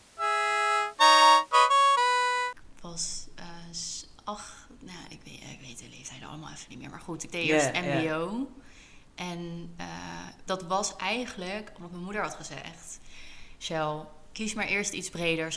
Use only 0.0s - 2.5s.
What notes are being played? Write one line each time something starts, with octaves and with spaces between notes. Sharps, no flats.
G#4 E5
D#4 C#5 A#5
B4 C#5 D#5
C#5
B4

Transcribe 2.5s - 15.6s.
was s- acht, nou, ik weet, ik weet de leeftijd allemaal even niet meer. Maar goed, ik deed eerst mbo. En eh, dat was eigenlijk, omdat mijn moeder had gezegd... Shell, kies maar eerst iets breders.